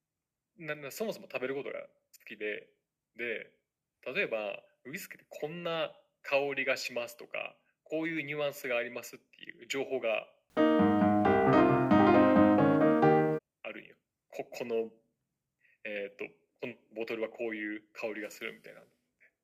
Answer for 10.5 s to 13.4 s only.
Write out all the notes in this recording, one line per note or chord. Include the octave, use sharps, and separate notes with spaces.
A#3 D#4
G#2
G#2
C2 G4
C3
D#4
F4
C3
G#2 D#4
G4
F4
C4 D#4
G#2 D#4
D#3 C#4
A#3 D#4
D#3 G4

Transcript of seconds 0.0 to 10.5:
ななそもそも食べることが好きで、で、例えば、ウイスキーってこんな香りがしますとか、こういうニュアンスがありますっていう情報が